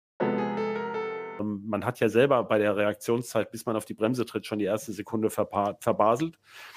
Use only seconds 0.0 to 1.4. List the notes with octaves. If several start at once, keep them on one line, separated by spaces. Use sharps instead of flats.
C3 F3 G#3 B3 A4
G#4
A4
A#4
A4